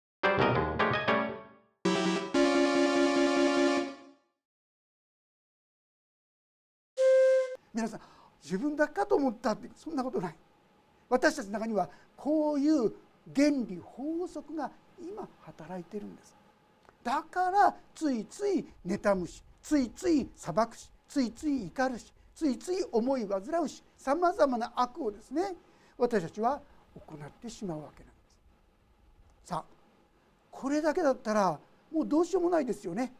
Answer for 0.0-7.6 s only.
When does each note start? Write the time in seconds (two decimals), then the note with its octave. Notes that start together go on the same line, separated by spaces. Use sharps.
0.23 F#3 G3 G#4 C5 D5
0.39 C2 B2 E3 A#4 D#5
0.55 D#2 G#3
0.79 F3 G#3 A3 D4 G4 C#5
0.93 D#5 G#5
1.08 G3 A3 C#4 C#5 D5
1.85 F#3 E4 G4
2.34 C#4 F4 D5
6.98 C5